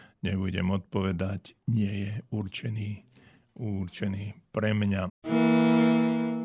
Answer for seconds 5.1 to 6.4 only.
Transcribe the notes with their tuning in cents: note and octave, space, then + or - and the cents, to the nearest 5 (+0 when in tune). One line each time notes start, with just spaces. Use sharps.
E3 -15 A#3 +0